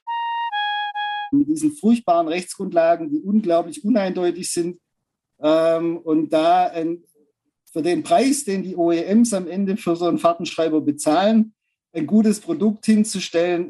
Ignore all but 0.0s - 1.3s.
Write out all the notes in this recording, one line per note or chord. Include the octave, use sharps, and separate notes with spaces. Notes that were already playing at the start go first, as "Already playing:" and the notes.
A#5
G#5
G#5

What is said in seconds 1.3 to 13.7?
mit diesen furchtbaren Rechtsgrundlagen, die unglaublich uneindeutig sind. Ähm, und da ein, für den Preis, den die OEMs am Ende für so einen Fahrtenschreiber bezahlen, ein gutes Produkt hinzustellen,